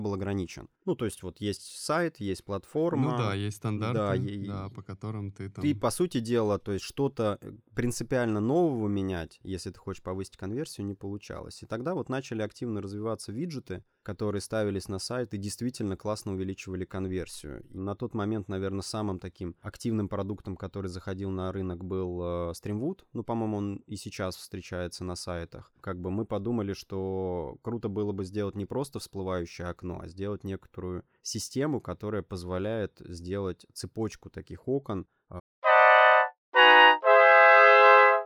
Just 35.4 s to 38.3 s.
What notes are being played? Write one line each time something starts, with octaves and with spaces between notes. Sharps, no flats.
C5 D5 D#5 F#5 A5 B5
D#4 F#4 B4 G#5 A#5
G#4 C5 E5